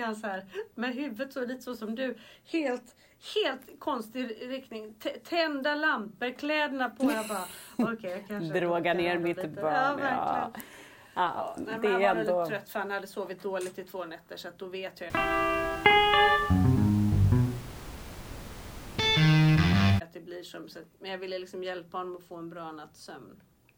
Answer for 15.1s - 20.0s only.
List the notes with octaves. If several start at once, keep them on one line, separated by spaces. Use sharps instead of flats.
E4 G4
G#4
D5
F#2
C3
G#2
G1
B2
A4
D#3
F2
G2